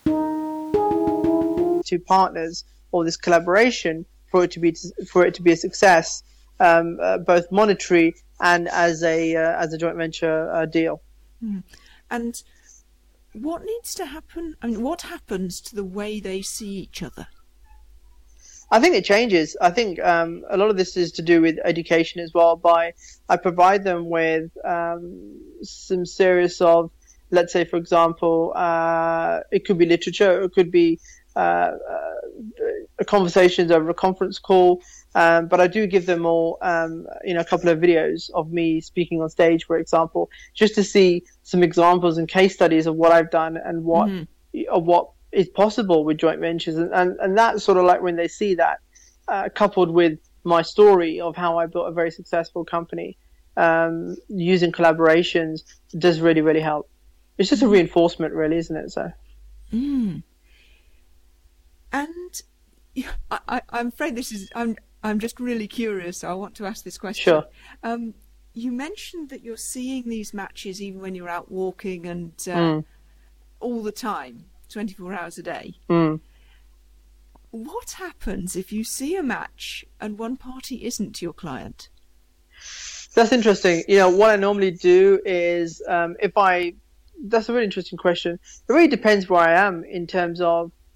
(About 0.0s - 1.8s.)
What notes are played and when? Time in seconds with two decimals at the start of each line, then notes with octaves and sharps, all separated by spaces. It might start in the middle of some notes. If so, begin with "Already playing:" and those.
0.06 D#4
0.74 G#4
0.91 E4
1.07 D#4
1.24 E4
1.41 E4
1.57 F4